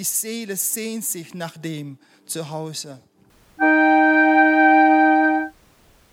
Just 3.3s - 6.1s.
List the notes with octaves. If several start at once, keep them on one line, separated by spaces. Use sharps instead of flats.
D#4 G5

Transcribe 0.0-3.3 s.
Seele sehnt sich nach dem Zuhause.